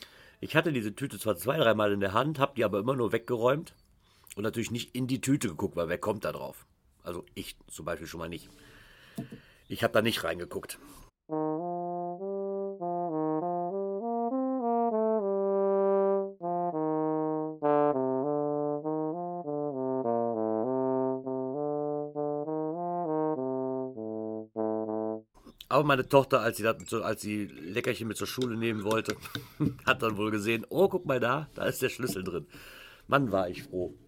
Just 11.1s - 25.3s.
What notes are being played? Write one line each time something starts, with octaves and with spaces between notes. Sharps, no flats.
D#3
F3
G3
F3
D#3
F3
G3
A#3
C4
A#3
A3
G3
F3
D#3
D3
C3
D3
D#3
F3
D3
C3
A#2
A2
C3
C3
D3
D3
D#3
F3
D#3
C3
A2
A2
A2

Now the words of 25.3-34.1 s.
Aber meine Tochter, als sie, das, als sie Leckerchen mit zur Schule nehmen wollte, hat dann wohl gesehen, oh, guck mal da, da ist der Schlüssel drin. Mann, war ich froh.